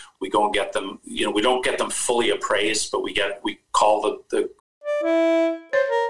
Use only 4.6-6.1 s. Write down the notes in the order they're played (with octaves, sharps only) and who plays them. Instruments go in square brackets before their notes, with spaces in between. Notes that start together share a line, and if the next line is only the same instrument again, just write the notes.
[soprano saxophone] D5
E4
[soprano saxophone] C5 [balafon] C#5
[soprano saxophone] A#4